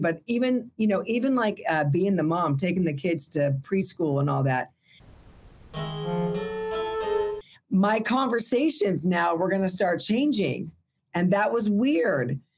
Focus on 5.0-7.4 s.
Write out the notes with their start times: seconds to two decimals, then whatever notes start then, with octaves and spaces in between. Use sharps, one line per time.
5.74 D#3 G#3 E4
6.01 F3
6.35 F#3 A4
6.71 E4 F4 E5
7.00 G#3 D#4 C5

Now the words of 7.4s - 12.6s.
my conversations now were going to start changing. And that was weird